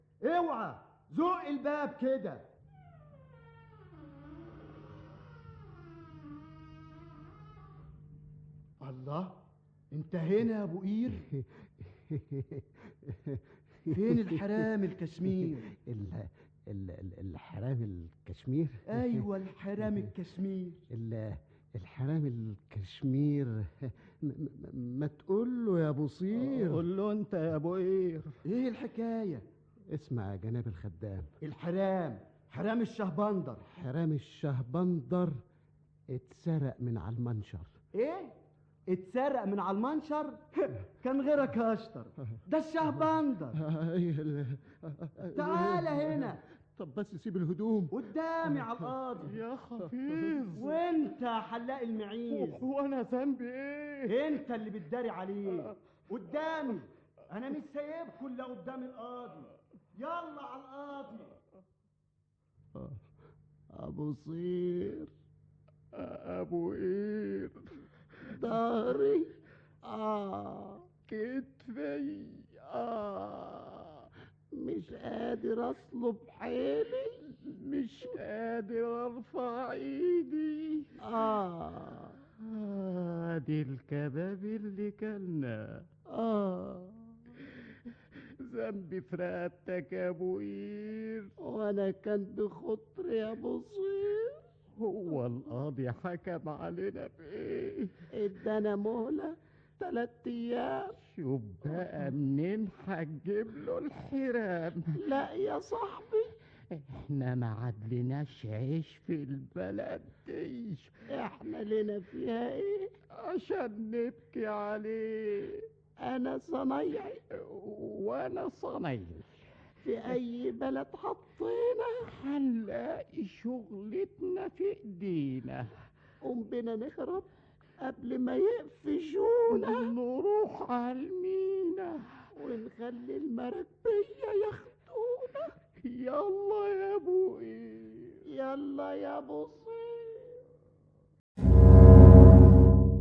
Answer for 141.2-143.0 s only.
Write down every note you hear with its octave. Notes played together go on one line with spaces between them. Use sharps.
C2 F#2